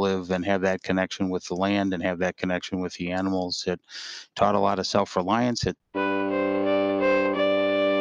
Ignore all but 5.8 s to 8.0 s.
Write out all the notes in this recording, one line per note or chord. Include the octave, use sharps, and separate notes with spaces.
G2 B4
C5
D5
C5
G2 D5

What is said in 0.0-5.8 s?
live and have that connection with the land and have that connection with the animals. It taught a lot of self reliance, it